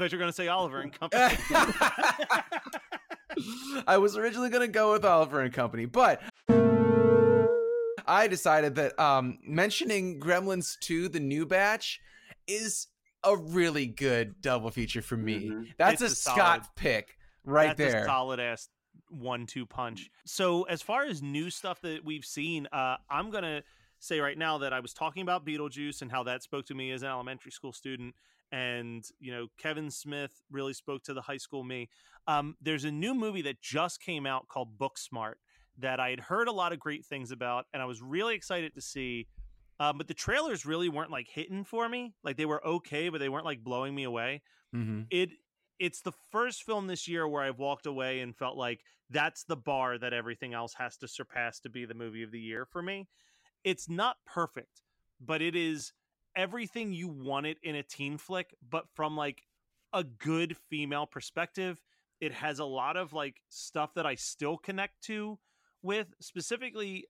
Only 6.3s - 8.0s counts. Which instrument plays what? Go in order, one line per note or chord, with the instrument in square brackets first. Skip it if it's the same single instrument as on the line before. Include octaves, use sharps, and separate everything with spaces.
[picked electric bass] G#2 C3 A#3 [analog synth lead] A3 [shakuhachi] A#4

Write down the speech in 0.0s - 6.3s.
thought you were going to say Oliver and Company. I was originally going to go with Oliver and Company, but